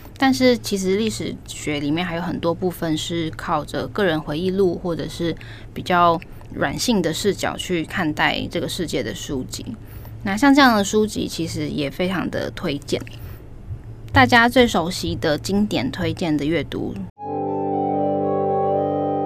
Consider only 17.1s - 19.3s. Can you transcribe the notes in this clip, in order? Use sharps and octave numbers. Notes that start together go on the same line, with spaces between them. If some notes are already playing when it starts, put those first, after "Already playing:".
G2 D3 G3 C4 G#5
A5
F#5
D#5
D5
C#5
C#5
D5
D#5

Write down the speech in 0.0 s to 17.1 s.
但是其实历史学里面还有很多部分是靠着个人回忆录或者是比较软性的视角去看待这个世界的书籍。那像这样的书籍，其实也非常的推荐。大家最熟悉的经典推荐的阅读